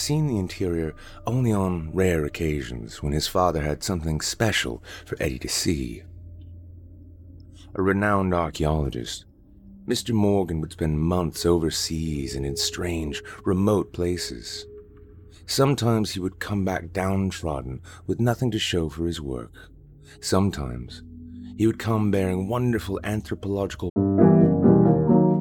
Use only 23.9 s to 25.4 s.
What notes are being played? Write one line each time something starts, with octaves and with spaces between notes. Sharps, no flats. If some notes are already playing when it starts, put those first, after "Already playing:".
G2
E3 G3 B3 E4
F#1
E2 B2 G3 B3
D#2
D#3 F#3 A#3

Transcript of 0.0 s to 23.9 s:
seen the interior only on rare occasions when his father had something special for Eddie to see a renowned archaeologist, Mr. Morgan would spend months overseas and in strange, remote places. Sometimes he would come back downtrodden with nothing to show for his work. Sometimes he would come bearing wonderful anthropological